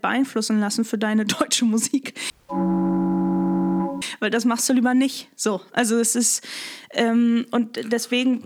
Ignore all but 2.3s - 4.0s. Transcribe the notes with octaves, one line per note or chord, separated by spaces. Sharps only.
F#3 C#4 E4